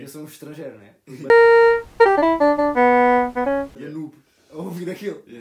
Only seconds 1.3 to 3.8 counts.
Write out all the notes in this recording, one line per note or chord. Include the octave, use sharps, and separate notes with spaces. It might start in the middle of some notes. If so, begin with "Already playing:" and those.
Already playing: A#4
A#4
G4
D4
E4
D4
D4
B3
B3
C#4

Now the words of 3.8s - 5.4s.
yeah. noob a ouvir aquilo. Yeah.